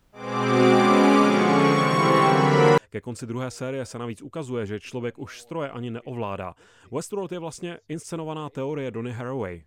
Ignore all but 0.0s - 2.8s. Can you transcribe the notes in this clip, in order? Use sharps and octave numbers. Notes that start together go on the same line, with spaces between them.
B2 G#3 C4 D6
B2 G#3 C#4
D3 F3 G#3 C#6
C3 E3 G3 C4
D3 F#3 A#3 D4 B5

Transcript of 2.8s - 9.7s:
Ke konci druhé série se navíc ukazuje, že člověk už stroje ani neovládá. Westworld je vlastně inscenovaná teorie Donny Haraway.